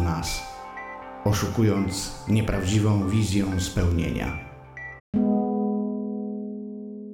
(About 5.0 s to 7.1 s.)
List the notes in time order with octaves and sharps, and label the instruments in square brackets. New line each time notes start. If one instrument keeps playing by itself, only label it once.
[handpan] G#3 B3